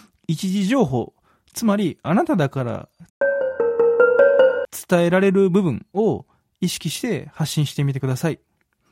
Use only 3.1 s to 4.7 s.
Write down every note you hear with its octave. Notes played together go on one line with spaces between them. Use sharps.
C#5
C5
A#4
A#4
B4
C#5
C5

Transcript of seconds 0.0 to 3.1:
一時情報、つまりあなただから